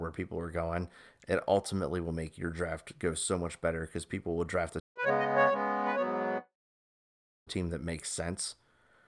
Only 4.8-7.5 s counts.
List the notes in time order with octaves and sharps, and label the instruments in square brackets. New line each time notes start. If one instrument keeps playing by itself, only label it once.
[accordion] B4
C#3 G#3 B3 C#5
D#5
C#5
C#3 G#3 B3
B4
G#2 F#3 B3 C#5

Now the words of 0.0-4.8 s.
where people are going. It ultimately will make your draft go so much better because people will draft a